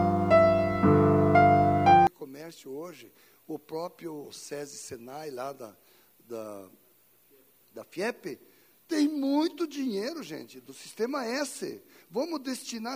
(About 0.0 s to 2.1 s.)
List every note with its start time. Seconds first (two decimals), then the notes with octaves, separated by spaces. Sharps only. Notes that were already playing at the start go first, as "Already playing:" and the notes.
Already playing: G2 F3 F5
0.31 E5
0.83 G2 D3 F3
1.35 F5
1.86 F3 G5